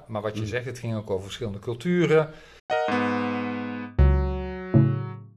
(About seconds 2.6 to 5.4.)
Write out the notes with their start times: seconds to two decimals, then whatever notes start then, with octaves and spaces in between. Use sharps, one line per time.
2.70 A#4 D#5 F#5
2.88 G#2 B3
3.99 C#2 F#3
4.74 A2 C#3